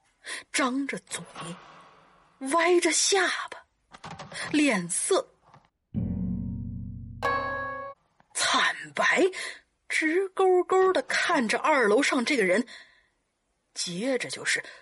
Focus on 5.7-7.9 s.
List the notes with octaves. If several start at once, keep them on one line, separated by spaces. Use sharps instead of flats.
F1 A#2 F#3
C4 C#5